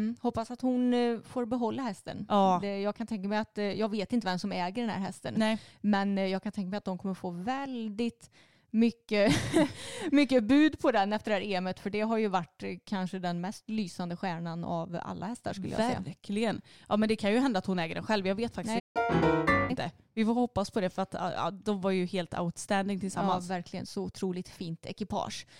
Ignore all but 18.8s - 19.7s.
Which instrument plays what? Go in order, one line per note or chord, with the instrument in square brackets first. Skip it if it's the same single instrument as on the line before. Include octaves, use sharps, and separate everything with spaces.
[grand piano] A#4 F5
D2 C3 E3 F3
D#3 E4 A#4 B4
G1 C#4 D6 A6 B6 C7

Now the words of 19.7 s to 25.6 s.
inte. Vi får hoppas på det för att ja, de var ju helt outstanding Ja, tillsammans. verkligen så otroligt fint ekipage.